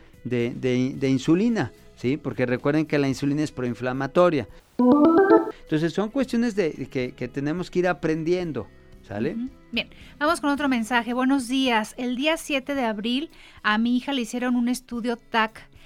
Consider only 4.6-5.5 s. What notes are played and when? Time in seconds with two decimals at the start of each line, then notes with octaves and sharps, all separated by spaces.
4.79 B3
4.92 D4
5.05 E4
5.18 G4
5.30 E4 A4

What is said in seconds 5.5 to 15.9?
Entonces son cuestiones de, que, que tenemos que ir aprendiendo. ¿Sale? Bien, vamos con otro mensaje. Buenos días. El día 7 de abril a mi hija le hicieron un estudio TAC.